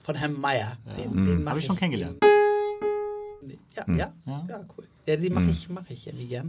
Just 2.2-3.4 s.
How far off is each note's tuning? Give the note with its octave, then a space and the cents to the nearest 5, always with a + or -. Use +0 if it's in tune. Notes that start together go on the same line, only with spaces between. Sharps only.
G#4 -5
G#4 +0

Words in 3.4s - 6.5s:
Den, ja, ja, Ja. ja, cool. Ja, den mache ich, mache ich irgendwie gern.